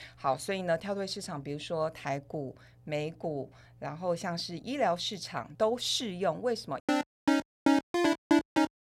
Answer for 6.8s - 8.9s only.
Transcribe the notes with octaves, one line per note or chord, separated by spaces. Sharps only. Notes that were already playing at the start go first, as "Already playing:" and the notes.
C4 D4
C#4 D#4
C#4 D#4
F4
D4 E4
D4 E4
C#4 D#4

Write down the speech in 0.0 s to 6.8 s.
好，所以呢，挑对市场，比如说台股、美股。然后像是医疗市场都适用，为什么？